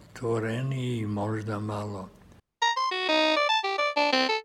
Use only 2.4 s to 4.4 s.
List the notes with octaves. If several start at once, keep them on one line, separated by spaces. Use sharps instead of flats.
A#5
C6
F#4
D#4
D5
A5
G4
D5
D4
C4
A4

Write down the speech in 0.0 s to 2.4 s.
otvoreniji, možda malo